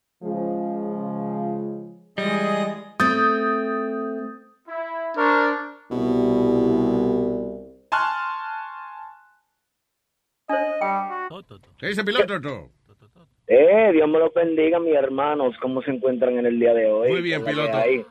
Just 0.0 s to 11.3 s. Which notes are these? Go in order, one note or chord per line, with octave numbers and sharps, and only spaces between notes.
C#3 F3 G#3
E3 G3 G#3 G#4 D#5
A3 C4 D#6 G6 A6
E4
D4 A#4 C5 C#6
C2 B2
G#5 A5 C6 C#6 F6 F#6
D4 C5 D#5
G3 G5
F#4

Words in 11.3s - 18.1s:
¿Qué dice piloto Toto? Eh, Dios me los bendiga, mis hermanos. ¿Cómo se encuentran en el día de hoy? Muy bien, ¿Qué es la que piloto.